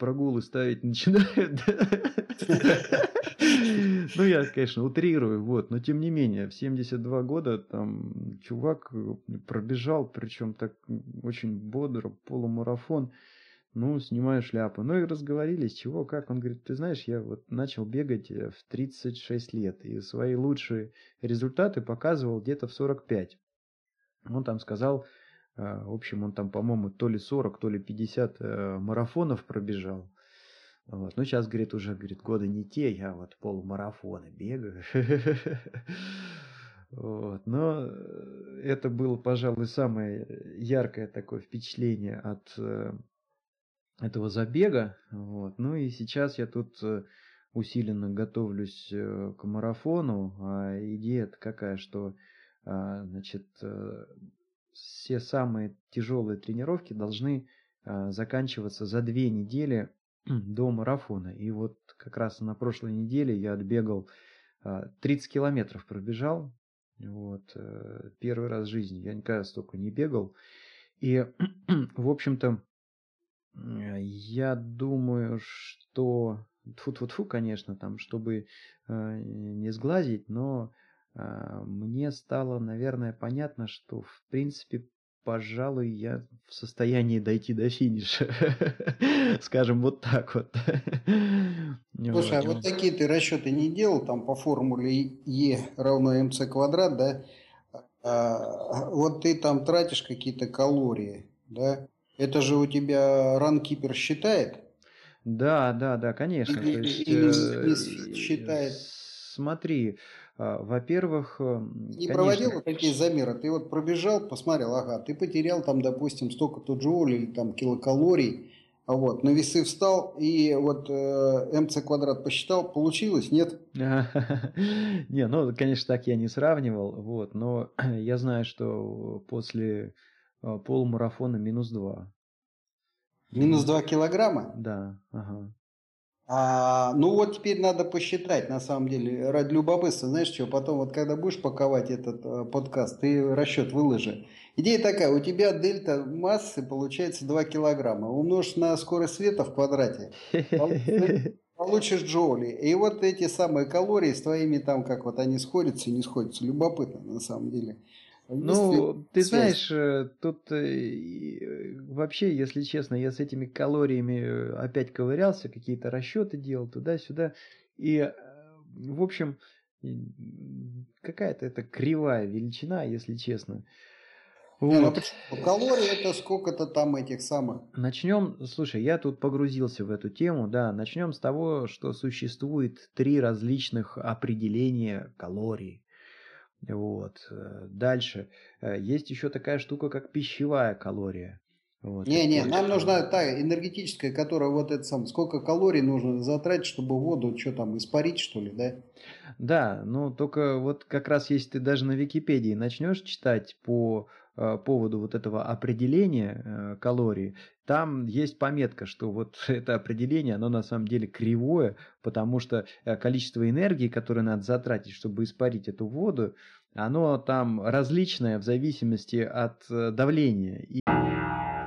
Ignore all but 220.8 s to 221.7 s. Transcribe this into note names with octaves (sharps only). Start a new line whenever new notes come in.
B1 E2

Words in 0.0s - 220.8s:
прогулы ставить начинают. Ну, я, конечно, утрирую, вот, но тем не менее, в 72 года там чувак пробежал, причем так очень бодро, полумарафон. Ну, снимаю шляпу. Ну и разговорились, чего, как. Он говорит, ты знаешь, я вот начал бегать э, в 36 лет, и свои лучшие результаты показывал где-то в 45. Он там сказал, э, в общем, он там, по-моему, то ли 40, то ли 50 э, марафонов пробежал. Вот. Ну, сейчас, говорит, уже, говорит, годы не те, я вот полумарафоны бегаю. Вот. Но это было, пожалуй, самое яркое такое впечатление от этого забега. Вот. Ну и сейчас я тут э, усиленно готовлюсь э, к марафону. А идея какая, что а, значит, э, все самые тяжелые тренировки должны а, заканчиваться за две недели до марафона. И вот как раз на прошлой неделе я отбегал 30 километров пробежал. Вот, первый раз в жизни. Я никогда столько не бегал. И, в общем-то, я думаю, что... Тфу-тфу-тфу, конечно, там, чтобы э, не сглазить, но э, мне стало, наверное, понятно, что, в принципе, пожалуй, я в состоянии дойти до финиша. Скажем, вот так вот. Слушай, а вот такие ты расчеты не делал, там по формуле Е равно МЦ квадрат, да? А, вот ты там тратишь какие-то калории, да? Это же у тебя ранкипер считает? Да, да, да, конечно. Или, То есть, или э, считает? Смотри, а, во-первых... Э, Не конечно... проводил такие замеры? Ты вот пробежал, посмотрел, ага, ты потерял там, допустим, столько-то джоулей или там килокалорий, вот, на весы встал и вот э, МЦ квадрат посчитал, получилось, нет? Не, ну, конечно, так я не сравнивал, вот, но я знаю, что после полумарафона минус 2. Минус 2 килограмма? Да, ага. А, ну вот теперь надо посчитать, на самом деле, ради любопытства, знаешь что, потом вот когда будешь паковать этот э, подкаст, ты расчет выложи. Идея такая, у тебя дельта массы получается 2 килограмма, умножь на скорость света в квадрате, получишь джоули. И вот эти самые калории с твоими там, как вот они сходятся и не сходятся, любопытно на самом деле. Ну, ты знаешь, э, тут э, э, вообще, если честно, я с этими калориями опять ковырялся, какие-то расчеты делал туда-сюда. И, в общем, какая-то это кривая величина, если честно. Вот. Не, Калории это сколько-то там этих самых. Начнем, слушай, я тут погрузился в эту тему, да, начнем с того, что существует три различных определения калорий. Вот. Дальше. Есть еще такая штука, как пищевая калория. Вот. Не, не, нам нужна та энергетическая, которая вот это сам, сколько калорий нужно затратить, чтобы воду что там испарить, что ли, да? Да, ну только вот как раз если ты даже на Википедии начнешь читать по поводу вот этого определения э, калорий, там есть пометка, что вот это определение, оно на самом деле кривое, потому что э, количество энергии, которое надо затратить, чтобы испарить эту воду, оно там различное в зависимости от э, давления и